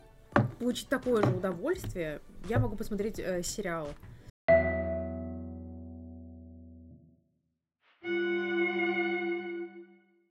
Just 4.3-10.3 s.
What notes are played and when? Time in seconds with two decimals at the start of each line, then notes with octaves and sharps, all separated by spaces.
4.48 E2 F#3 E5
8.03 G3 F4 F#5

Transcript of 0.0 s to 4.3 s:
получить такое же удовольствие, я могу посмотреть э, сериал,